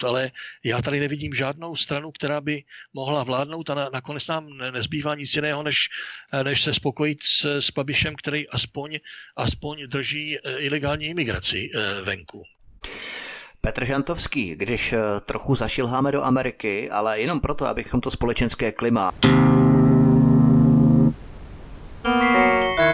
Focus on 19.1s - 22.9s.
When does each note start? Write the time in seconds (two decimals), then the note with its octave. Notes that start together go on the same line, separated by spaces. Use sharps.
19.24 D#2 C3
22.05 A#3 B3 G7
22.20 C#6 B6 C7
22.34 F#3 A#6 C7 C#7
22.62 G7
22.77 D#3 E4 F#6 G#6 C#7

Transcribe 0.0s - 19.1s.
Ale já tady nevidím žádnou stranu, která by mohla vládnout a na, nakonec nám nezbývá nic jiného, než, než se spokojit s, s Babišem, který aspoň, aspoň drží ilegální imigraci venku. Petr Žantovský, když eh, trochu zašilháme do Ameriky, ale jenom proto, abychom to společenské klima,